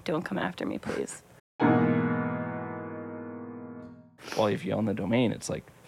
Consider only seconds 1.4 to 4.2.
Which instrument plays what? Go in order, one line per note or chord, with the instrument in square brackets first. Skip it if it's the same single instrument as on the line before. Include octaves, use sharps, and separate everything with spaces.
[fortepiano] G#2 B2 E3 A#3 F#5 G#5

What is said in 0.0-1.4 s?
Don't come after me, please.